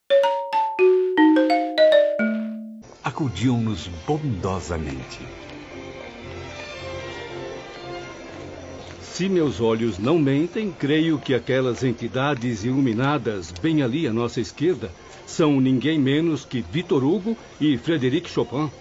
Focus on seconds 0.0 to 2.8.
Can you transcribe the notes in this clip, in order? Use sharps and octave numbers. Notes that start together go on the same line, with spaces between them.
C#5
A#5
A5
F#4
D#4
C5
F5
D#5
D5
A3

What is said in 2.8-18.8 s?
acudiam-nos bondosamente. Se meus olhos não mentem, creio que aquelas entidades iluminadas bem ali à nossa esquerda são ninguém menos que Victor Hugo e Frederic Chopin.